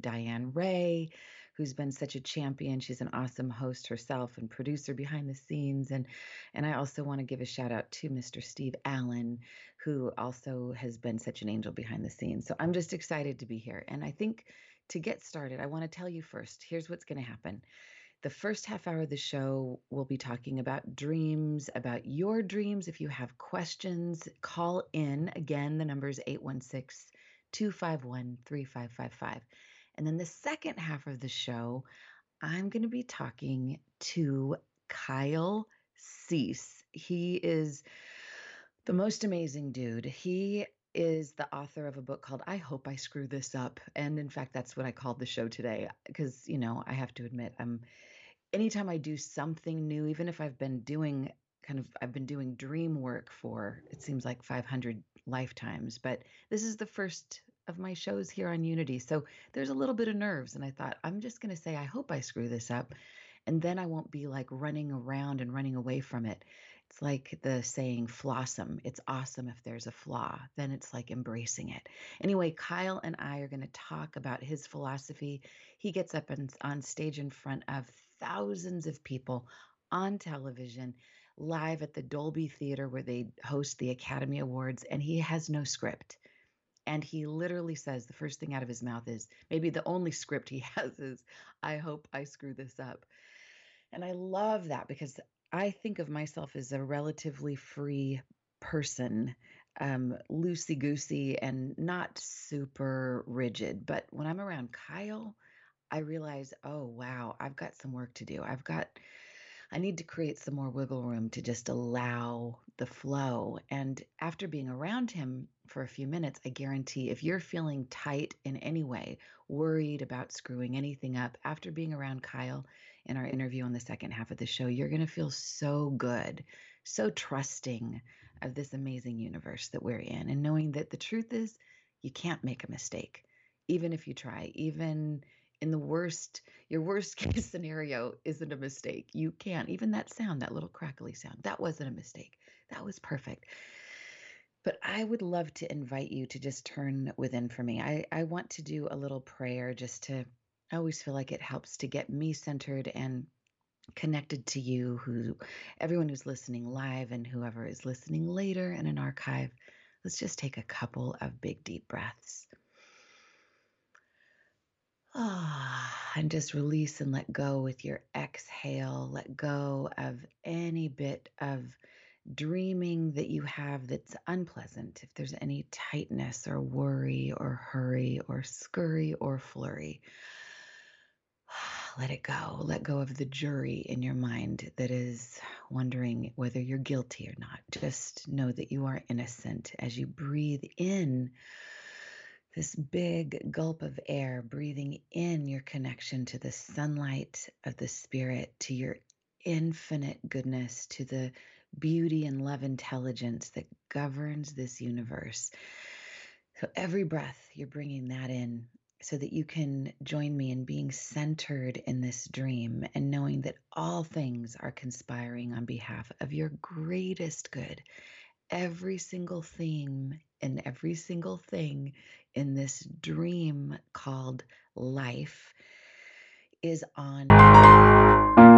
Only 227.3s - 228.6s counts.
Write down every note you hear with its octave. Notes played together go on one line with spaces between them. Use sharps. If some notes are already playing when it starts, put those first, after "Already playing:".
Already playing: G#1 G#2 D#3 G#3
C6
A#5
C6
A#2 A#3 F4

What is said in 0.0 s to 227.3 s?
Diane Ray, who's been such a champion. She's an awesome host herself and producer behind the scenes. And and I also want to give a shout out to Mr. Steve Allen, who also has been such an angel behind the scenes. So I'm just excited to be here. And I think to get started, I want to tell you first, here's what's going to happen. The first half hour of the show, we'll be talking about dreams, about your dreams. If you have questions, call in. Again, the number is 816 251 3555. And then the second half of the show, I'm going to be talking to Kyle Cease. He is the most amazing dude. He is the author of a book called I Hope I Screw This Up. And in fact, that's what I called the show today because, you know, I have to admit, I'm anytime I do something new, even if I've been doing kind of I've been doing dream work for it seems like 500 lifetimes, but this is the first of my shows here on Unity. So there's a little bit of nerves and I thought I'm just going to say I hope I screw this up and then I won't be like running around and running away from it. It's like the saying flawsome. It's awesome if there's a flaw. Then it's like embracing it. Anyway, Kyle and I are going to talk about his philosophy. He gets up and on stage in front of thousands of people on television live at the Dolby Theater where they host the Academy Awards, and he has no script. And he literally says the first thing out of his mouth is maybe the only script he has is, I hope I screw this up. And I love that because I think of myself as a relatively free person, um, loosey goosey and not super rigid. But when I'm around Kyle, I realize, oh, wow, I've got some work to do. I've got I need to create some more wiggle room to just allow the flow. And after being around him for a few minutes, I guarantee if you're feeling tight in any way, worried about screwing anything up, after being around Kyle in our interview on the second half of the show, you're going to feel so good, so trusting of this amazing universe that we're in, and knowing that the truth is you can't make a mistake, even if you try, even in the worst, your worst case scenario isn't a mistake. You can't. Even that sound, that little crackly sound, that wasn't a mistake. That was perfect. But I would love to invite you to just turn within for me. I, I want to do a little prayer just to, I always feel like it helps to get me centered and connected to you, who everyone who's listening live and whoever is listening later in an archive. Let's just take a couple of big deep breaths. Ah, and just release and let go with your exhale. Let go of any bit of dreaming that you have that's unpleasant. If there's any tightness or worry or hurry or scurry or flurry, let it go. Let go of the jury in your mind that is wondering whether you're guilty or not. Just know that you are innocent as you breathe in this big gulp of air, breathing in your connection to the sunlight of the spirit, to your infinite goodness, to the beauty and love intelligence that governs this universe. So every breath, you're bringing that in so that you can join me in being centered in this dream and knowing that all things are conspiring on behalf of your greatest good. Every single theme and every single thing in this dream called life is on